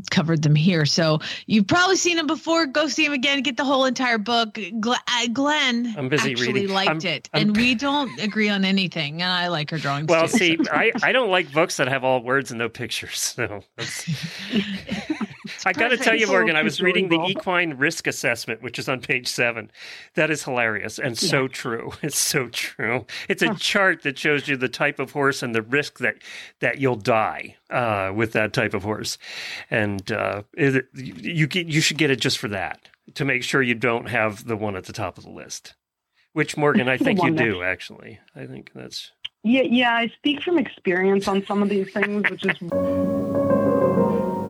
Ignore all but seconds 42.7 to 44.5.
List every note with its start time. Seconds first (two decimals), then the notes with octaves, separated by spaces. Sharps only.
42.72 F#2 C#5
42.87 F#2
43.03 G#1
43.19 C#3
43.35 F#2 C#5
43.50 G#1 C5
43.65 C#3 B4
43.81 F#3 C5
43.97 G#1 A#4
44.13 G#1